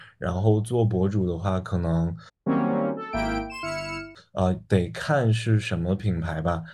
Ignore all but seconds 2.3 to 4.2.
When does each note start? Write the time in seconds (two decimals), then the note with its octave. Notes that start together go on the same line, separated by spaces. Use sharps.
2.46 D#3 F#3 G3 A#3 C4 C#4
2.97 A4
3.13 G#1 A#3 E4 G5 D7
3.50 C6 E7
3.63 G1 E4 F6 C#7 E7